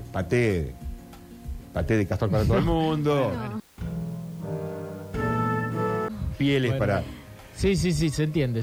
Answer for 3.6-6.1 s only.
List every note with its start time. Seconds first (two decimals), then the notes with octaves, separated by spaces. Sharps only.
3.78 B1 G#2 E3
4.41 G2 D#3
5.14 A#1 E2 G#2 D4 A4
5.72 A2 E3 F#3 A4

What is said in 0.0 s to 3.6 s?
paté, paté de castor para todo el mundo,